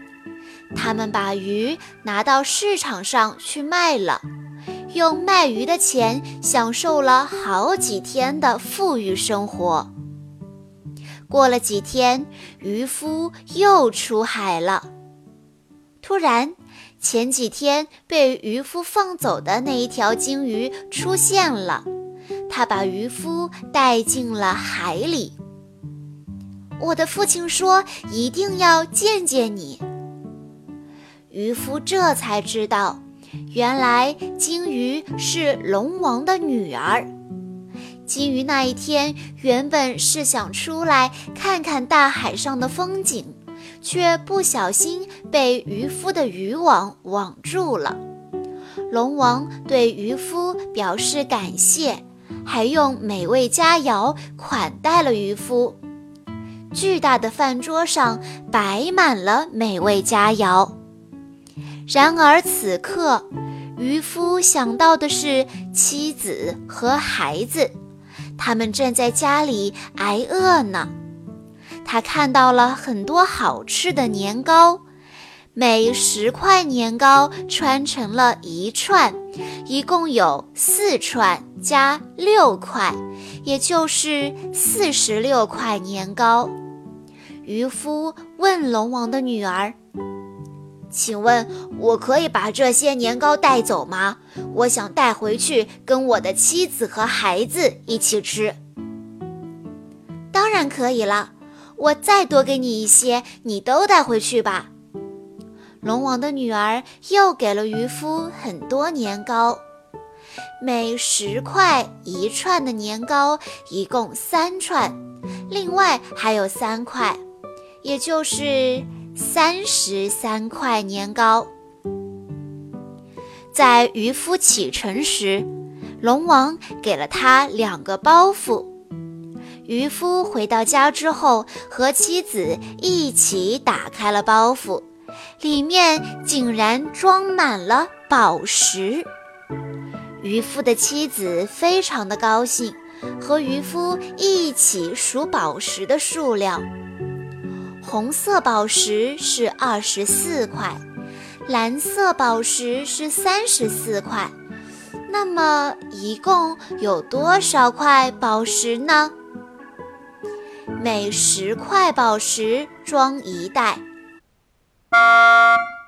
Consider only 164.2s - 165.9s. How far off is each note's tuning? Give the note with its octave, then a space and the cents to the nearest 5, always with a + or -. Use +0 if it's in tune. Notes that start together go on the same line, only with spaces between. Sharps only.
F5 +0 D6 -40